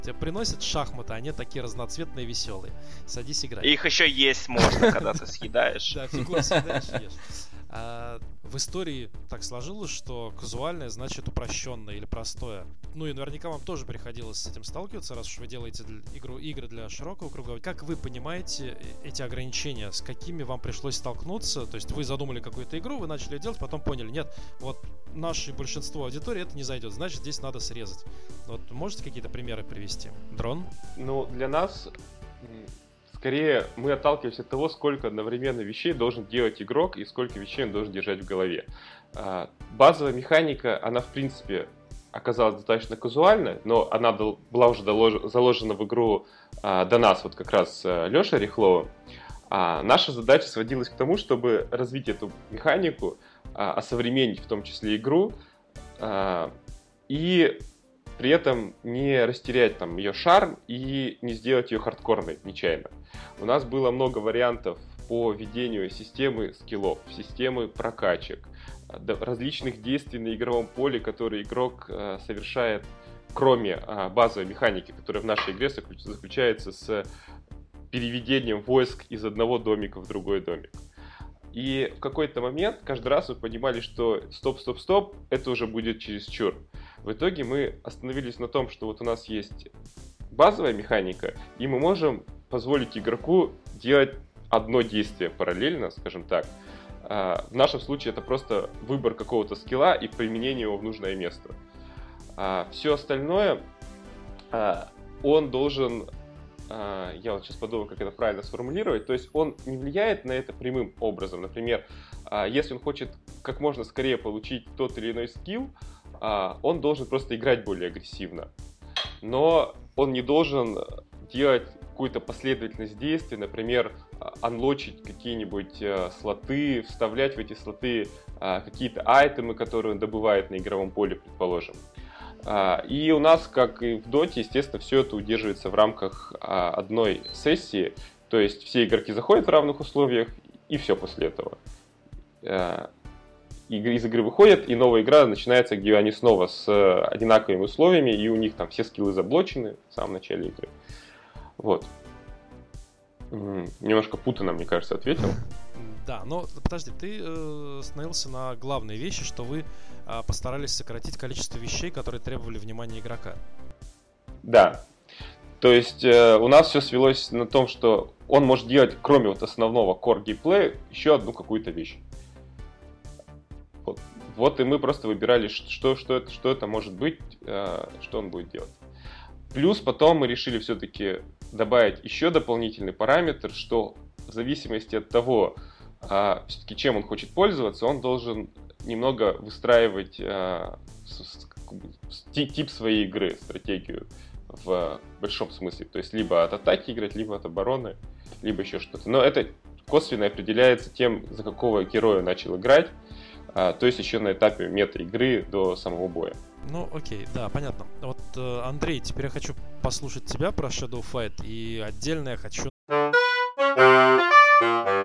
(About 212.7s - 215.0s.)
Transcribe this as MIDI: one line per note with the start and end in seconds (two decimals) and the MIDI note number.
212.90 213.06 50
213.13 213.44 71
213.58 213.70 61
213.77 214.16 48
214.17 214.28 65
214.31 214.58 74
214.60 214.78 46
214.85 215.00 43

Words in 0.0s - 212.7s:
Тебе приносят шахматы, они такие разноцветные, веселые. Садись играть. Их еще есть можно, когда ты съедаешь. Да, фигуры съедаешь ешь. А в истории так сложилось, что казуальное значит упрощенное или простое. Ну и наверняка вам тоже приходилось с этим сталкиваться, раз уж вы делаете игру, игры для широкого круга. Как вы понимаете э, эти ограничения? С какими вам пришлось столкнуться? То есть вы задумали какую-то игру, вы начали делать, потом поняли, нет, вот наше большинство аудитории это не зайдет, значит здесь надо срезать. Вот можете какие-то примеры привести? Дрон? Ну, для нас Скорее, мы отталкиваемся от того, сколько одновременно вещей должен делать игрок и сколько вещей он должен держать в голове. А, базовая механика, она в принципе оказалась достаточно казуальной, но она была уже заложена в игру а, до нас, вот как раз а, Леша Рихлова. А наша задача сводилась к тому, чтобы развить эту механику, осовременить в том числе игру, и при этом не растерять там ее шарм и не сделать ее хардкорной нечаянно. У нас было много вариантов по ведению системы скиллов, системы прокачек, различных действий на игровом поле, которые игрок э, совершает, кроме а, базовой механики, которая в нашей игре заключается с переведением войск из одного домика в другой домик. И в какой-то момент каждый раз мы понимали, что стоп, стоп, стоп, это уже будет через чур. В итоге мы остановились на том, что вот у нас есть базовая механика, и мы можем позволить игроку делать одно действие параллельно, скажем так. А, в нашем случае это просто выбор какого-то скилла и применение его в нужное место. А, Все остальное а, он должен я вот сейчас подумал, как это правильно сформулировать, то есть он не влияет на это прямым образом. Например, если он хочет как можно скорее получить тот или иной скилл, он должен просто играть более агрессивно. Но он не должен делать какую-то последовательность действий, например, анлочить какие-нибудь э, слоты, вставлять в эти слоты э, какие-то айтемы, которые он добывает на игровом поле, предположим. Э, и у нас, как и в Доте, естественно, все это удерживается в рамках э, одной сессии, то есть все игроки заходят в равных условиях, и все после этого. Из игры выходят, и новая игра начинается, где они снова с э, одинаковыми условиями, и у них там все скиллы заблочены в самом начале игры. Вот. Немножко путано, мне кажется, ответил. Да, но подожди, ты э, остановился на главной вещи, что вы э, постарались сократить количество вещей, которые требовали внимания игрока. Да. То есть э, у нас все свелось на том, что он может делать, кроме вот основного core геймплея, еще одну какую-то вещь. Вот. и мы просто выбирали, что, что, это, что это может быть, э, что он будет делать. Плюс потом мы решили все-таки добавить еще дополнительный параметр, что в зависимости от того, а, все-таки чем он хочет пользоваться, он должен немного выстраивать с, тип своей игры, стратегию в большом смысле. То есть либо от атаки играть, либо от обороны, либо еще что-то. Но это косвенно определяется тем, за какого героя начал играть, а, то есть еще на этапе мета-игры до самого боя. Ну, окей, да, понятно. Вот, э, Андрей, теперь я хочу послушать тебя про Shadow Fight, и отдельно я хочу,